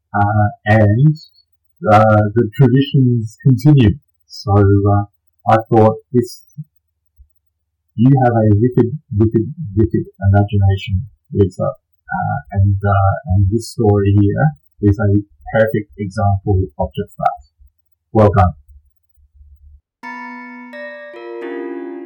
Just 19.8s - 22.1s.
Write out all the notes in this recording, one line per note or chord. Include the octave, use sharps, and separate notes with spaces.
B3 A#5 B5 A6 C#7
D5 A#6
F4 A#4
C#4 D4 E4 F4 G4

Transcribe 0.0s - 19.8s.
uh, and uh, the traditions continue. So uh, I thought this, you have a wicked, wicked, wicked imagination, Lisa, uh, and uh, and this story here is a perfect example of just that. Well done.